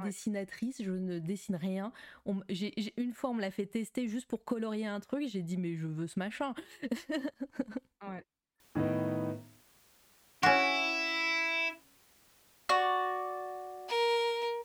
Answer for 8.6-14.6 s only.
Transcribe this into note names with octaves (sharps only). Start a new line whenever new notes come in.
A2 D#3 B3 D#4
C#4 E4 F#4
F#4 D5
A#4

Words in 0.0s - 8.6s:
dessinatrice, je ne dessine rien. On une fois, on me l'a fait tester juste pour colorier un truc. J'ai dit, mais je veux ce machin. Ouais.